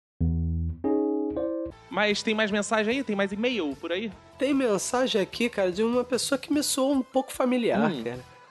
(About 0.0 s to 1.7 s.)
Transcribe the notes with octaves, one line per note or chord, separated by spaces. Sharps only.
E2
C#4 D#4 G#4
E4 C5 D5